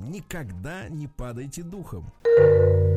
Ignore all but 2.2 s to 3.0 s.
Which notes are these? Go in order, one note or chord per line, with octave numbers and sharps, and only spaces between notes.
A#4
F#2 D3 B4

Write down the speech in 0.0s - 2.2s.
Никогда не падайте духом.